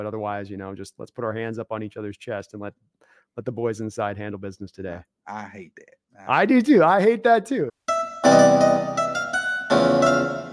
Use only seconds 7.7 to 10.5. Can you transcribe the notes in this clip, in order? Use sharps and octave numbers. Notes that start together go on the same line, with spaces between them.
E5
E2 C3 E3 G3 D5
D#5
D5
D#5
E5
F5
F#5
E2 C#3 F3 A3
E5
F5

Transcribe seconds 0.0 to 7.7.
But otherwise, you know, just let's put our hands up on each other's chest and let let the boys inside handle business today. I hate that. I, I do too. I hate that too.